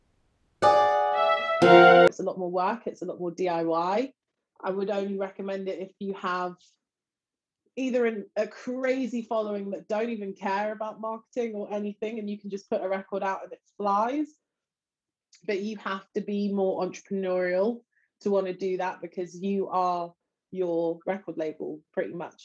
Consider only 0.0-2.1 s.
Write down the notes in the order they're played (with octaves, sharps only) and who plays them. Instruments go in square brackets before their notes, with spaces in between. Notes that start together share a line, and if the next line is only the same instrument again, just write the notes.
[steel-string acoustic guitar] G#4 D5 F#5
[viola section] E5
[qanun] F3 [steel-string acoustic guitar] C4 [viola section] A#4 F5 F#5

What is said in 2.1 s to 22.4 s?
It's a lot more work. It's a lot more diy i would only recommend it if you have either in a crazy following that don't even care about marketing or anything and you can just put a record out and it flies. But you have to be more entrepreneurial to want to do that because you are your record label pretty much.